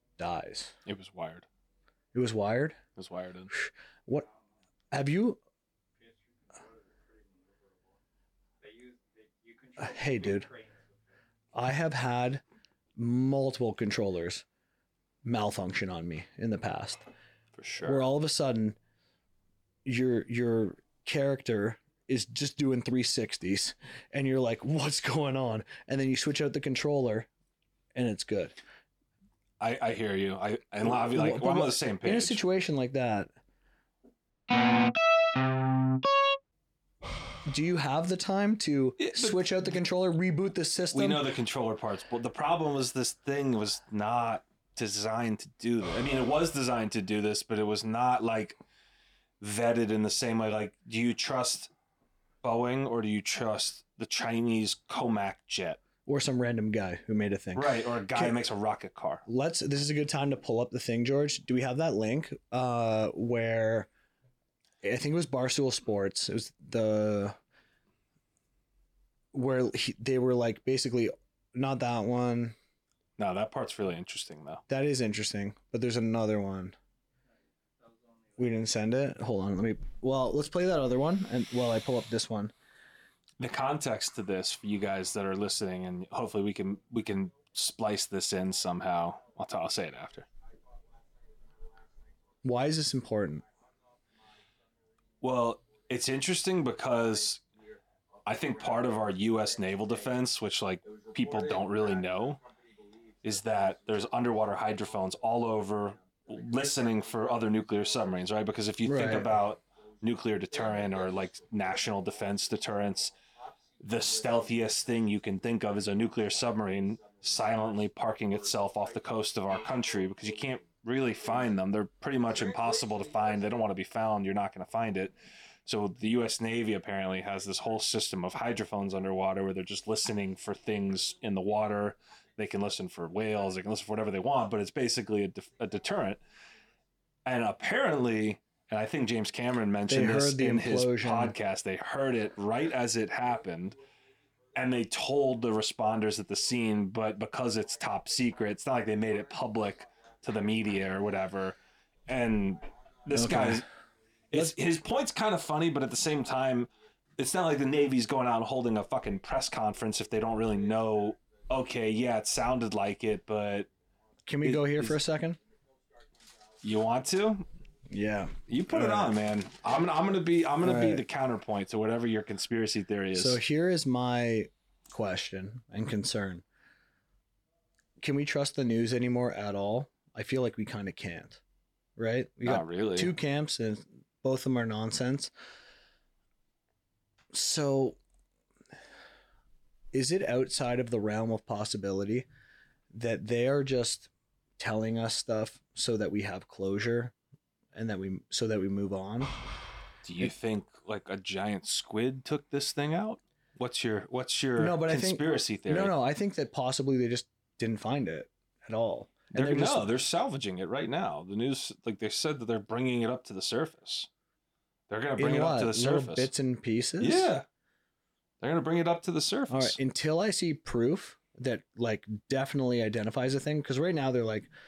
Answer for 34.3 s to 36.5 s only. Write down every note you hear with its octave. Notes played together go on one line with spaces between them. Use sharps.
A#2 B3
E5
C3
C#5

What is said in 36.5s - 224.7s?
do you have the time to switch out the controller, reboot the system? we know the controller parts, but the problem was this thing was not designed to do. I mean, it was designed to do this, but it was not like vetted in the same way. Like, do you trust Boeing or do you trust the Chinese Comac jet? or some random guy who made a thing. Right, or a guy Okay. who makes a rocket car. Let's. This is a good time to pull up the thing, George. Do we have that link? Uh, where I think it was Barstool Sports. It was the where he, they were like basically not that one. No, that part's really interesting though. That is interesting, but there's another one. We didn't send it. Hold on, let me. Well, let's play that other one, and while I pull up this one. The context to this for you guys that are listening, and hopefully we can we can splice this in somehow. I'll, t- I'll say it after. Why is this important? Well, it's interesting because I think part of our U.S. naval defense, which like people don't really know, is that there's underwater hydrophones all over listening for other nuclear submarines, right? Because if you think about nuclear deterrent or like national defense deterrence, the stealthiest thing you can think of is a nuclear submarine silently parking itself off the coast of our country because you can't really find them. They're pretty much impossible to find. They don't want to be found. You're not going to find it. So the U.S. Navy apparently has this whole system of hydrophones underwater where they're just listening for things in the water. They can listen for whales. They can listen for whatever they want, but it's basically a, de- a deterrent. And apparently, and I think James Cameron mentioned They this in his podcast. They heard it right as it happened, and they told the responders at the scene. But because it's top secret, it's not like they made it public to the media or whatever. And this Okay. guy's it's his point's kind of funny, but at the same time, it's not like the Navy's going out and holding a fucking press conference if they don't really know. Okay, yeah, it sounded like it, but Can we Is- go here is- for a second? you want to? Yeah. You put it Alright. on, man. I'm I'm gonna be I'm gonna be Alright. the counterpoint to whatever your conspiracy theory is. So here is my question and concern. Can we trust the news anymore at all? I feel like we kind of can't. Right? We Not really. two camps and both of them are nonsense. So is it outside of the realm of possibility that they are just telling us stuff so that we have closure and that we so that we move on? Do you think like a giant squid took this thing out? What's your what's your No, but I think- conspiracy theory? No, no, I think that possibly they just didn't find it at all. They're, they're just no, they're salvaging it right now. The news, like they said, that they're bringing it up to the surface. They're gonna bring it what? up to the surface. Little bits and pieces. Yeah, they're gonna bring it up to the surface. All right. Until I see proof that like definitely identifies a thing, because right now they're like,